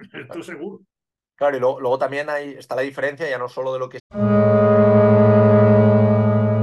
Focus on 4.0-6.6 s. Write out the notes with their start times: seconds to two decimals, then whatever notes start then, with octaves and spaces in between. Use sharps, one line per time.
4.15 A2 G#3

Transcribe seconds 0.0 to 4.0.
Esto seguro. Claro, y luego, luego también hay, está la diferencia ya no solo de lo que